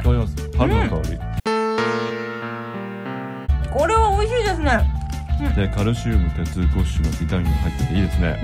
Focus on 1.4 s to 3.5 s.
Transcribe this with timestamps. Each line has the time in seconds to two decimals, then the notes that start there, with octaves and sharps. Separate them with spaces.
1.46 A3 A4
1.78 A#2 A#4
2.10 A#2
2.42 A#2
2.74 G3
3.05 C3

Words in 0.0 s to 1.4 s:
香ります。春の香り、